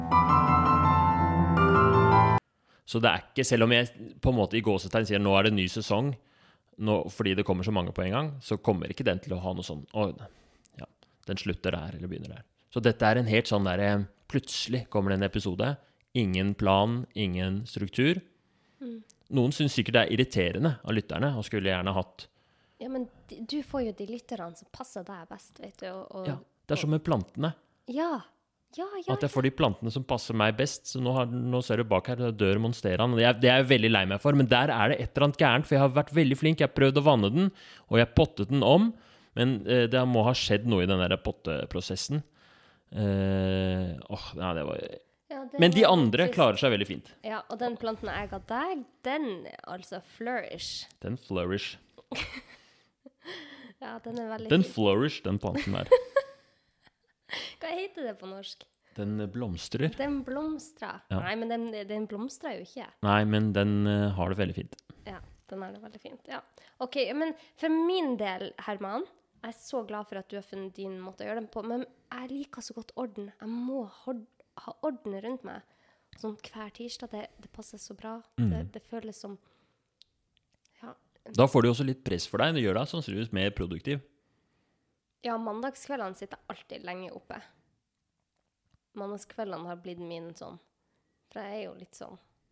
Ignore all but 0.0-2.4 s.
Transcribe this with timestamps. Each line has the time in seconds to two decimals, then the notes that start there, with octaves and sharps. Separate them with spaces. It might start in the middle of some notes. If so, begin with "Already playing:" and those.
Already playing: E2
0.11 F2 B5 D6
0.29 D3 C6 E6
0.47 D3 C6 E6
0.65 F2 C6 E6
0.83 F2 A5 C6
1.02 F2
1.20 E3
1.39 E3
1.56 G3 D6 F6
1.68 F6
1.74 A2 C6 E6
1.93 A2 A5 C6
2.11 G3 G5 B5